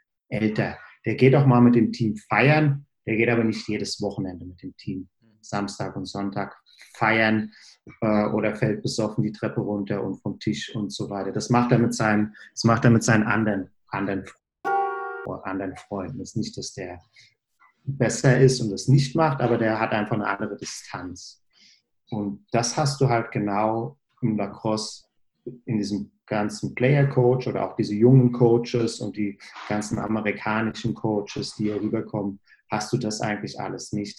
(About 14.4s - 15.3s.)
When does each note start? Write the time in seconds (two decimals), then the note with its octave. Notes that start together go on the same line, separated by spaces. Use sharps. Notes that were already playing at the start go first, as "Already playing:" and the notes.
14.65 F#4 G4 A#4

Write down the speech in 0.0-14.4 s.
älter. Der geht auch mal mit dem Team feiern, der geht aber nicht jedes Wochenende mit dem Team. Samstag und Sonntag feiern äh, oder fällt besoffen die Treppe runter und vom Tisch und so weiter. Das macht er mit seinen, das macht er mit seinen anderen, anderen,